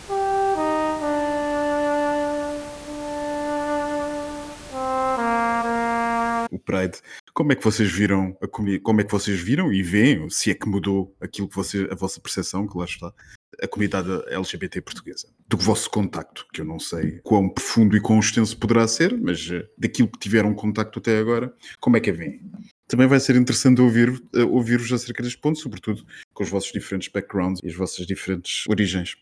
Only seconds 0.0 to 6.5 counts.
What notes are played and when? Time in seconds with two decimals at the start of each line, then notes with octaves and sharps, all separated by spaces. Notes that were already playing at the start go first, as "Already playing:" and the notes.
0.10 G4
0.56 D#4
1.02 D4
2.87 D4
4.72 C4
5.17 A#3
5.63 A#3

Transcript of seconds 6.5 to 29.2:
o Pride, como é que vocês viram a como é que vocês viram e veem, se é que mudou aquilo que você, a vossa percepção, que lá está, a comunidade LGBT portuguesa? Do vosso contacto, que eu não sei quão profundo e quão extenso poderá ser, mas eh, daquilo que tiveram contacto até agora, como é que a veem? Também vai ser interessante ouvir, eh, ouvir-vos acerca deste ponto, sobretudo com os vossos diferentes backgrounds e as vossas diferentes origens